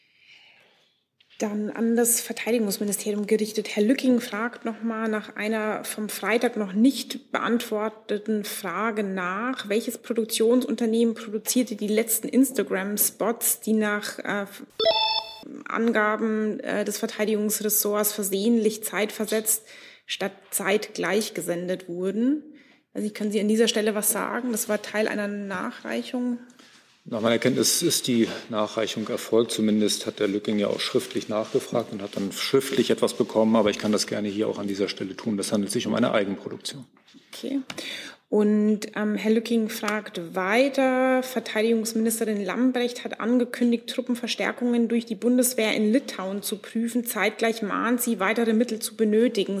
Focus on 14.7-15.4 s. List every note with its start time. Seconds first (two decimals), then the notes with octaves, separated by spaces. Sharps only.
14.80 A4
14.85 E5
14.91 A5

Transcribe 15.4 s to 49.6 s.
Angaben äh, des Verteidigungsressorts versehentlich zeitversetzt statt zeitgleich gesendet wurden? Also können Sie an dieser Stelle was sagen? Das war Teil einer Nachreichung. Nach meiner Kenntnis ist die Nachreichung erfolgt. Zumindest hat der Lücking ja auch schriftlich nachgefragt und hat dann schriftlich etwas bekommen. Aber ich kann das gerne hier auch an dieser Stelle tun. Das handelt sich um eine Eigenproduktion. Okay. Und ähm, Herr Lücking fragt weiter. Verteidigungsministerin Lambrecht hat angekündigt, Truppenverstärkungen durch die Bundeswehr in Litauen zu prüfen. Zeitgleich mahnt sie, weitere Mittel zu benötigen.